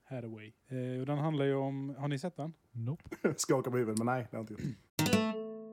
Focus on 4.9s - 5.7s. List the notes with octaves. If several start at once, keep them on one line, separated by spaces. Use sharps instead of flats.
D#3
B3
A3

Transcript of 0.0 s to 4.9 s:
Hathaway. Eh, och den handlar ju om, har ni sett den? Nope. Skakar på huvudet, men nej, det har jag inte gjort.